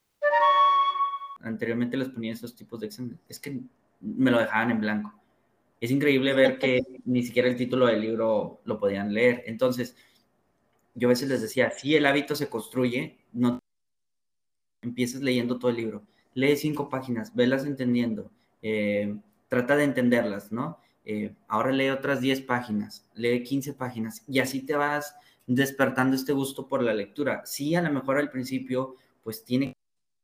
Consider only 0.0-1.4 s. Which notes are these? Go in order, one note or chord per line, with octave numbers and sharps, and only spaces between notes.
D5
A#5
C#6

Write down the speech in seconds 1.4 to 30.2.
Anteriormente les ponía esos tipos de exámenes. Es que me lo dejaban en blanco. Es increíble ver que ni siquiera el título del libro lo podían leer. Entonces, yo a veces les decía, si el hábito se construye, no empiezas leyendo todo el libro. Lee cinco páginas, velas entendiendo. Eh, trata de entenderlas, ¿no? Eh, ahora lee otras 10 páginas, lee 15 páginas y así te vas despertando este gusto por la lectura. Sí, a lo mejor al principio, pues tiene